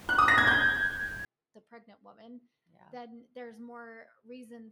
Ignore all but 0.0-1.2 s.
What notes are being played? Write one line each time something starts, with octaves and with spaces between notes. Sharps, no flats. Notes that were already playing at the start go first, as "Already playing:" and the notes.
F#6
D#6
A#6
G#6
G6